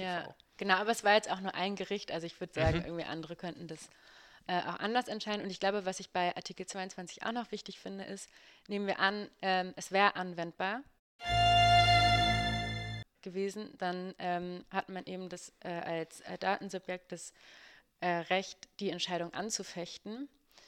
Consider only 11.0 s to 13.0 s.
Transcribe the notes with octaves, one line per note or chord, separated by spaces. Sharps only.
A1 F5 A6 C7